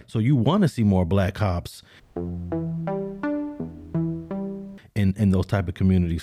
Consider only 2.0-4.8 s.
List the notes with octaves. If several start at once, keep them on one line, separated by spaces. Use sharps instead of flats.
F2
E3
G3
D4
E2
E3
G3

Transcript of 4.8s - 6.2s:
in, in those type of communities.